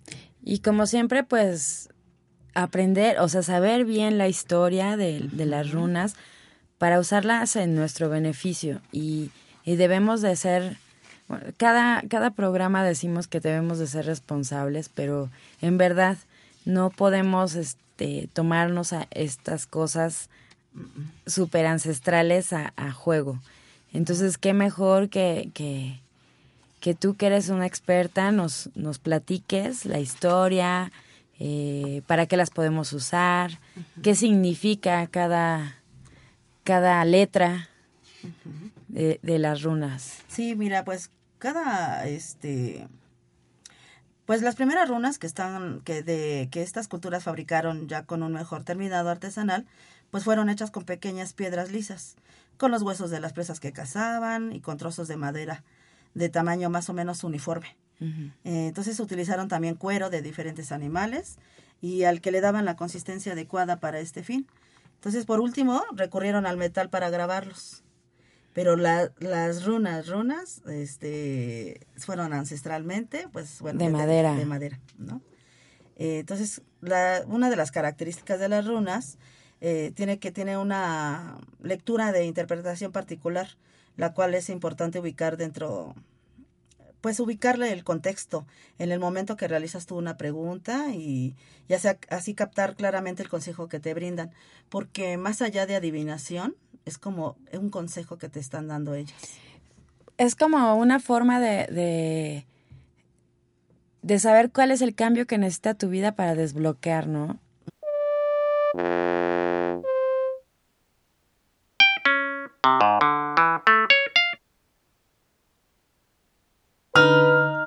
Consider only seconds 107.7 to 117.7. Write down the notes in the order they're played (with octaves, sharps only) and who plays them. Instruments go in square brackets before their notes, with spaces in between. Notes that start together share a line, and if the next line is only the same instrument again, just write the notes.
[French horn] D5
F2
C5
[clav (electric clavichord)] G5
C#4
C3
G#2
D3
E3
A3
C#5
F5
[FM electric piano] D3 [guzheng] D#4 [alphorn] B4 [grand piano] F6